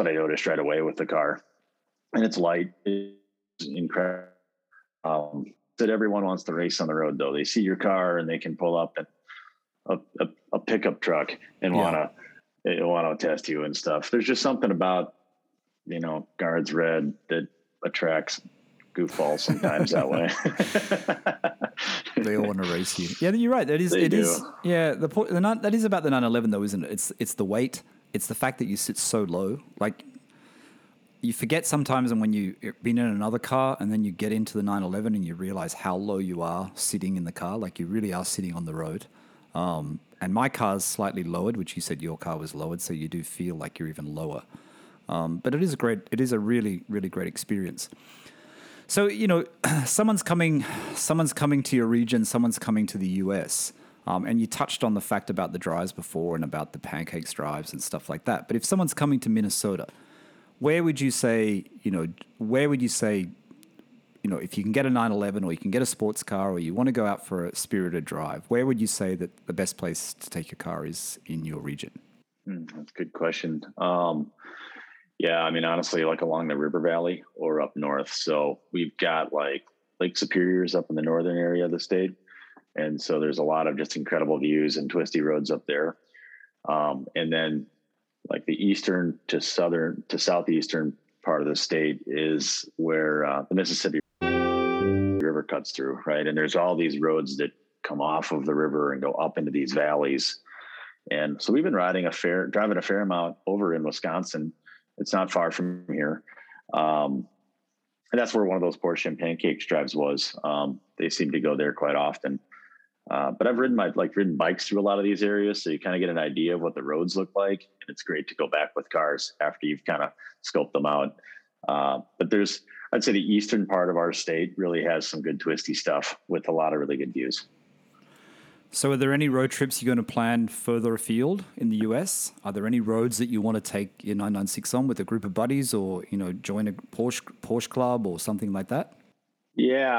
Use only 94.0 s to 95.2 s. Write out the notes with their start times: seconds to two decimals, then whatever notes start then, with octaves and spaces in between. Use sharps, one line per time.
94.21 F2 G4
94.80 G2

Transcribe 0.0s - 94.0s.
what I noticed right away with the car. And it's light, it's incredible. Um, that everyone wants to race on the road though. They see your car and they can pull up and a, a, a pickup truck and yeah. want to want to test you and stuff. There's just something about you know guards red that attracts goofballs sometimes that way. they all want to race you. Yeah, you're right. That is. They it do. is. Yeah, the, the that is about the 911 though, isn't it? It's it's the weight. It's the fact that you sit so low. Like you forget sometimes and when you've been in another car and then you get into the 911 and you realize how low you are sitting in the car like you really are sitting on the road um, and my car's slightly lowered which you said your car was lowered so you do feel like you're even lower um, but it is a great it is a really really great experience so you know someone's coming someone's coming to your region someone's coming to the us um, and you touched on the fact about the drives before and about the pancakes drives and stuff like that but if someone's coming to minnesota where would you say, you know, where would you say, you know, if you can get a 911 or you can get a sports car or you want to go out for a spirited drive, where would you say that the best place to take your car is in your region? Mm, that's a good question. Um, yeah, I mean, honestly, like along the river valley or up north. So we've got like Lake Superior's up in the northern area of the state. And so there's a lot of just incredible views and twisty roads up there. Um, and then like the eastern to southern to southeastern part of the state is where uh, the Mississippi